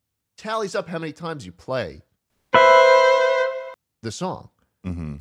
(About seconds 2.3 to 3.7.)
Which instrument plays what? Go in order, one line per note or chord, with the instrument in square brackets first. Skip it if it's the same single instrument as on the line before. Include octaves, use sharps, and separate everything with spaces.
[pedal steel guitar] B4 E5 [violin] C5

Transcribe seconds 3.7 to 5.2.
the song. Mhm.